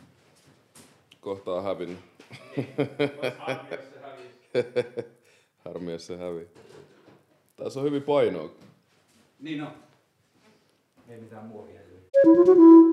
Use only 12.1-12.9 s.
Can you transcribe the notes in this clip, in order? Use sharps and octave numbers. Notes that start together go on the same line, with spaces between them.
C#5
E4
F4
F#4
E4